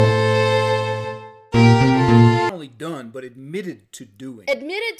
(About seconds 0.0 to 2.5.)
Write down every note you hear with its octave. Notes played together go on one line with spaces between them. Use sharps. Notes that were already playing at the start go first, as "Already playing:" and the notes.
Already playing: A2 A4 C5
A#2 G4 A#4
C3
F4 A4
A#2